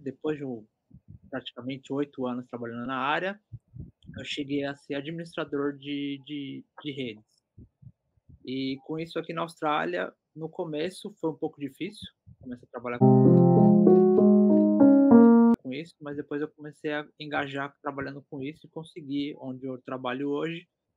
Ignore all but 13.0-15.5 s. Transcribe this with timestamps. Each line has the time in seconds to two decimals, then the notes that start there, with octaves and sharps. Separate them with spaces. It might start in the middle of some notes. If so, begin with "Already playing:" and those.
Already playing: C3 G#3
13.25 F3
13.56 G#3
13.87 F#4
14.18 G#3
14.49 D#4
14.80 C#4
15.11 A#3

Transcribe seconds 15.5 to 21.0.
com isso, mas depois eu comecei a engajar trabalhando com isso e consegui, onde eu trabalho hoje,